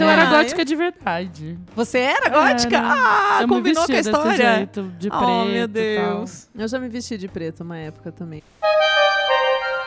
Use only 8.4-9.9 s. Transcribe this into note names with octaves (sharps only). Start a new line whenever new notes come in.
D#5 G#5
G5
D5
C5 A#5
G5
F6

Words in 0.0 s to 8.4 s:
eu era gótica de verdade. Você era gótica? Era. Ah, eu me combinou com a história. jeito, de preto oh, meu tal. Deus. Eu já me vesti de preto uma época também.